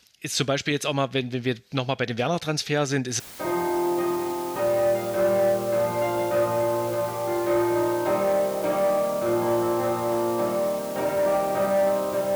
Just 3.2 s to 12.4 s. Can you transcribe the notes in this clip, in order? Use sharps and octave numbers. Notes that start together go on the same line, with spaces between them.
C3 F3 D#4
C3 F3 D#5
A#2 G3 D#5
D#5
F5
A#2 G3 C5
A#2 F3 C5
F5
F5
A#2 F3 D#5
C5
A#2 F3
G4
F4
A#2 F3 D#4
D#4
C3 D#3 G3 C4
C3 D#3 G3 A#3
A#2 F3 C4
A#3
C4
A#2 F3 C4
A#3
C3 D#3 G3 C4
C3 D#3 G3 A#4
A#4
G4
C3 G3 D#4
C4
C3 G3